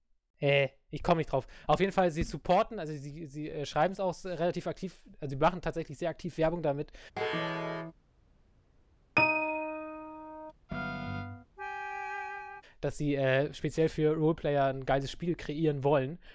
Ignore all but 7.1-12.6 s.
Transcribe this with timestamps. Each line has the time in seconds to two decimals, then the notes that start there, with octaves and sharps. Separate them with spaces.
7.17 B2 G#3 F#4 A4 C7
7.33 E3 C#5 E5 D6
9.17 D#4 D#7
10.71 G1 F#3 B3 E5 F5 F6
11.07 G2
11.58 G4 G5 G#5